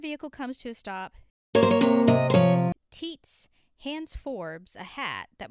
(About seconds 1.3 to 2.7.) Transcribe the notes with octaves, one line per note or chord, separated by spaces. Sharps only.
A#3 C#5
C5
C#5
C3 C#5
C3 D#5
C5
F3 C#5